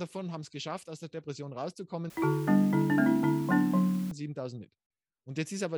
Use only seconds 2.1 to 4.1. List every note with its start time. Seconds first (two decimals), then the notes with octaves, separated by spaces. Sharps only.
2.17 E4
2.22 D3 F#4
2.47 G3 B3 D4
2.73 D3 E4
2.90 D4
2.98 A3 C4
3.06 E4
3.23 D3 E4
3.49 F#3 B3 D4
3.74 F#3